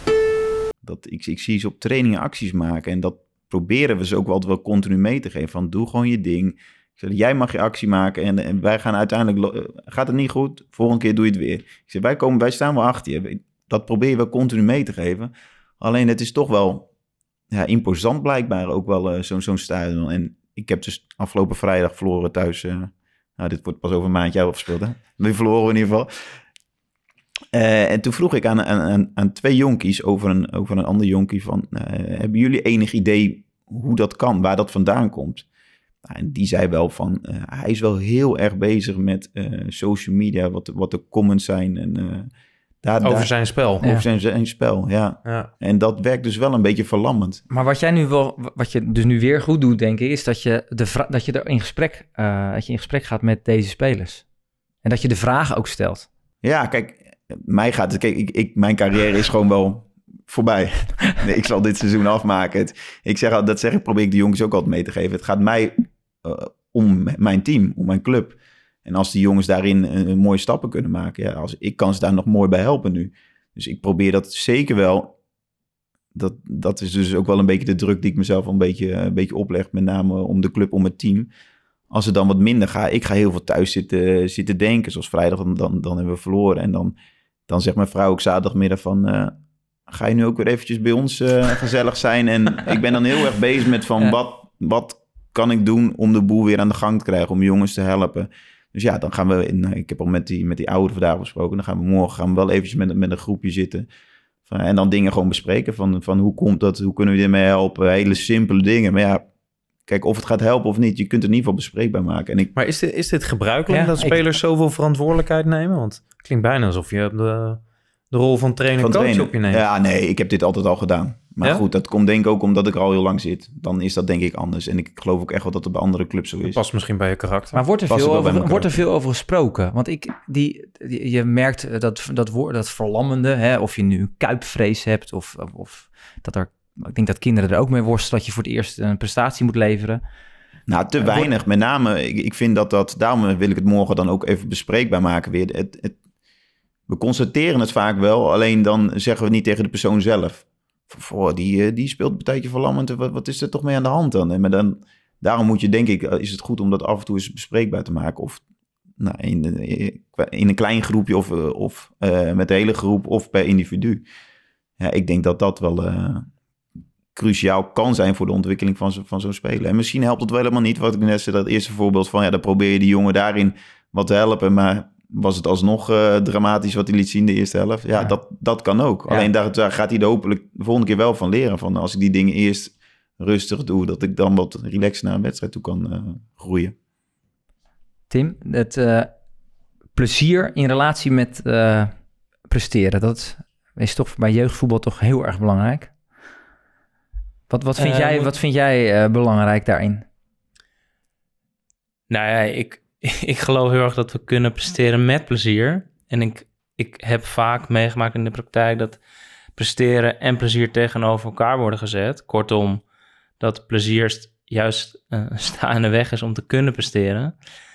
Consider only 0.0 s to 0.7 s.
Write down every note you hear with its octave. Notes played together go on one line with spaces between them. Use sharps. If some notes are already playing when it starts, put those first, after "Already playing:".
A4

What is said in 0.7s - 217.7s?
Dat, ik, ik zie ze op trainingen acties maken en dat proberen we ze ook wel, wel continu mee te geven. Van doe gewoon je ding. Zeg, jij mag je actie maken en, wij gaan uiteindelijk... eh, Gaat het niet goed? Volgende keer doe je het weer. Ik zeg, wij, komen, wij staan wel achter je. Dat probeer je wel continu mee te geven. Alleen het is toch wel ja, imposant blijkbaar ook wel eh, zo'n zo'n stadion. En ik heb dus afgelopen vrijdag verloren thuis. eh, nou, dit wordt pas over een maandje afgespeeld, hè? Die verloren we in ieder geval. Eh, en toen vroeg ik aan, aan, aan, aan twee jonkies over een, over een ander jonkie van... eh, hebben jullie enig idee hoe dat kan, waar dat vandaan komt? Nou, en die zei wel van, eh, hij is wel heel erg bezig met eh, social media, wat, de- wat de comments zijn. En, eh, daar, Over daar- zijn spel. Ja. over zijn, zijn spel, ja. Ja. En dat werkt dus wel een beetje verlammend. Maar wat jij nu wel, wat je dus nu weer goed doet, denk ik, is dat je, de dat je er in gesprek, eh, dat je in gesprek gaat met deze spelers. En dat je de vragen ook stelt. Ja, kijk, mij gaat het. Kijk, ik, ik, mijn carrière is gewoon wel voorbij. Nee, ik zal dit seizoen afmaken. Ik zeg dat zeg ik, probeer ik de jongens ook altijd mee te geven. Het gaat mij eh, om mijn team, om mijn club. En als die jongens daarin eh, mooie stappen kunnen maken, ja, als, ik kan ze daar nog mooi bij helpen nu. Dus ik probeer dat zeker wel. Dat, dat is dus ook wel een beetje de druk die ik mezelf een beetje, een beetje opleg. Met name om de club, om het team. Als het dan wat minder gaat, ik ga heel veel thuis zitten, zitten denken. Zoals vrijdag, dan, dan hebben we verloren. En dan, dan zegt mijn vrouw ook zaterdagmiddag van... eh, ga je nu ook weer eventjes bij ons eh, gezellig zijn? En ik ben dan heel erg bezig met van wat, wat kan ik doen om de boel weer aan de gang te krijgen, om jongens te helpen. Dus ja, dan gaan we, in, eh, ik heb al met die, met die ouderen vandaag besproken, dan gaan we morgen gaan we wel eventjes met, met een groepje zitten. Van, en dan dingen gewoon bespreken van, van hoe komt dat, hoe kunnen we ermee helpen, hele simpele dingen. Maar ja, kijk, of het gaat helpen of niet, je kunt het in ieder geval bespreekbaar maken. En ik, Maar is dit, is dit gebruikelijk Ja, dat ik- spelers zoveel verantwoordelijkheid nemen? Want het klinkt bijna alsof je de, de rol van trainer van coach trainen. op je neemt. Ja, nee, ik heb dit altijd al gedaan. Maar Ja? goed, dat komt denk ik ook omdat ik er al heel lang zit. Dan is dat denk ik anders. En ik geloof ook echt wel dat het bij andere clubs zo Dat is. past misschien bij je karakter. Maar wordt er, Past veel over, wordt er veel over gesproken? Want ik, die, die- je merkt eh, dat, dat, woord, dat verlammende, hè, of je nu een kuipvrees hebt, of, of, of dat er, ik denk dat kinderen er ook mee worstelen, dat je voor het eerst een prestatie moet leveren. Nou, te Eh, weinig. Met name, ik, ik vind dat dat... Daarom wil ik het morgen dan ook even bespreekbaar maken weer. Het, het, we constateren het vaak wel, alleen dan zeggen we niet tegen de persoon zelf. "Voor, die, eh, die speelt een partijtje verlammend. Wat, wat is er toch mee aan de hand dan? Maar dan? Daarom moet je, denk ik, eh, is het goed om dat af en toe eens bespreekbaar te maken. Of nou, in, in een klein groepje of, of met de hele groep of per individu. Ja, ik denk dat dat wel... cruciaal kan zijn voor de ontwikkeling van, zo, van zo'n speler. En misschien helpt het wel helemaal niet, wat ik net zei, dat eerste voorbeeld van, ja, dan probeer je die jongen daarin wat te helpen, maar was het alsnog eh, dramatisch wat hij liet zien de eerste helft? Ja, Ja. Dat, dat kan ook. Ja. Alleen daar, daar gaat hij er hopelijk de volgende keer wel van leren, van als ik die dingen eerst rustig doe, dat ik dan wat relaxed naar een wedstrijd toe kan eh, groeien. Tim, het eh, plezier in relatie met presteren, dat is toch bij jeugdvoetbal toch heel erg belangrijk. Wat, wat vind Eh, jij, wat vind jij eh, belangrijk daarin? Nou ja, ik, ik geloof heel erg dat we kunnen presteren met plezier. En ik, ik heb vaak meegemaakt in de praktijk dat presteren en plezier tegenover elkaar worden gezet. Kortom, dat plezier st- juist eh, staande weg is om te kunnen presteren.